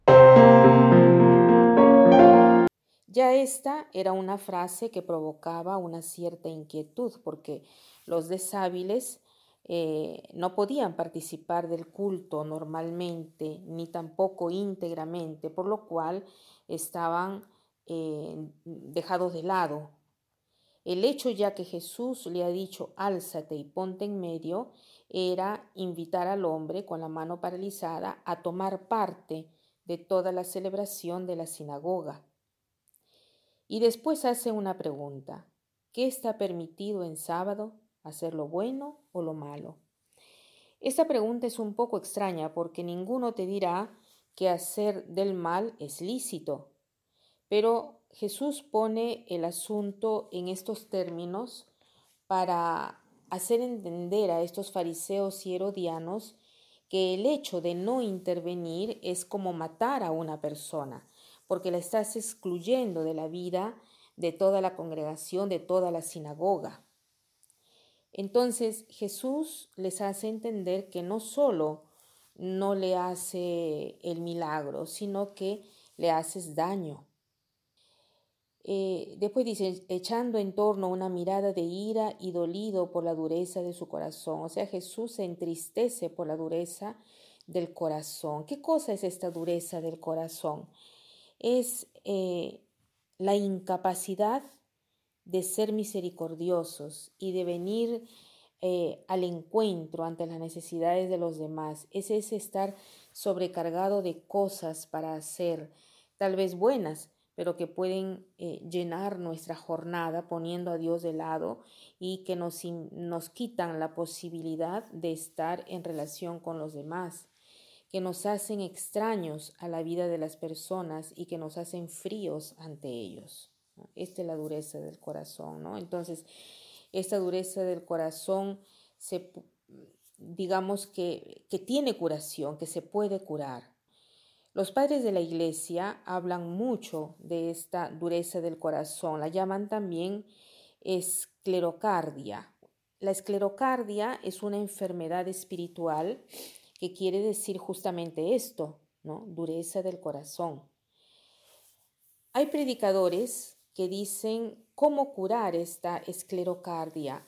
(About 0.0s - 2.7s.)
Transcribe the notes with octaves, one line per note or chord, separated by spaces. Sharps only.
C3 C4 C5
A#3
C3
F3
A#3
A#3
A#3 C#4 C#5
F3
G5
F4 F5
A#3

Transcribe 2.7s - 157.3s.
Ya esta era una frase que provocaba una cierta inquietud, porque los deshábiles eh, no podían participar del culto normalmente, ni tampoco íntegramente, por lo cual estaban eh, dejados de lado. El hecho ya que Jesús le ha dicho álzate y ponte en medio era invitar al hombre con la mano paralizada a tomar parte de toda la celebración de la sinagoga. Y después hace una pregunta. ¿Qué está permitido en sábado? ¿Hacer lo bueno o lo malo? Esta pregunta es un poco extraña porque ninguno te dirá que hacer del mal es lícito. Pero Jesús pone el asunto en estos términos para hacer entender a estos fariseos y herodianos que el hecho de no intervenir es como matar a una persona, porque la estás excluyendo de la vida de toda la congregación, de toda la sinagoga. Entonces Jesús les hace entender que no solo no le hace el milagro, sino que le haces daño. Eh, después dice, echando en torno una mirada de ira y dolido por la dureza de su corazón. O sea, Jesús se entristece por la dureza del corazón. ¿Qué cosa es esta dureza del corazón? Es eh, la incapacidad de ser misericordiosos y de venir eh, al encuentro ante las necesidades de los demás. Es estar sobrecargado de cosas para hacer, tal vez buenas, pero que pueden eh, llenar nuestra jornada poniendo a Dios de lado y que nos, nos quitan la posibilidad de estar en relación con los demás que nos hacen extraños a la vida de las personas y que nos hacen fríos ante ellos. Esta es la dureza del corazón, ¿no? Entonces, esta dureza del corazón se, digamos que, que tiene curación, que se puede curar. Los padres de la iglesia hablan mucho de esta dureza del corazón, la llaman también esclerocardia. La esclerocardia es una enfermedad espiritual que quiere decir justamente esto, ¿no? Dureza del corazón. Hay predicadores que dicen cómo curar esta esclerocardia.